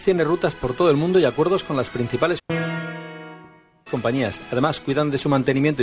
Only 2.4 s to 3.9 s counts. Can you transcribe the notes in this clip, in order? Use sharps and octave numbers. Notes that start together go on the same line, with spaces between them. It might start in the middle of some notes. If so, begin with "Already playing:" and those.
E3 A#3 D#4 F#4